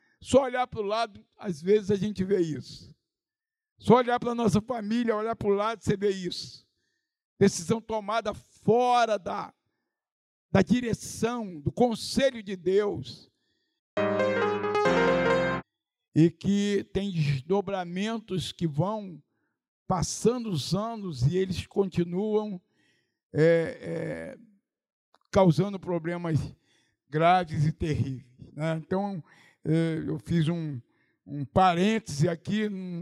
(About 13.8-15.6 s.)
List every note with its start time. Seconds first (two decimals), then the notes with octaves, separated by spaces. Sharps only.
13.97 G#2 G3 D#5
14.19 C5
14.36 A#4
14.42 G#4
14.63 G#4
14.75 G#4
14.85 C2 C3 F3 C5
14.97 A#4
15.07 C5
15.25 A#4
15.30 C5